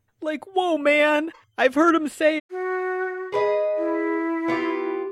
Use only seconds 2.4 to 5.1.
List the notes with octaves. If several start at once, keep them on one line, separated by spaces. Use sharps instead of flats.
F#4
G#4 B4 D#5
E4
B3 F4 G4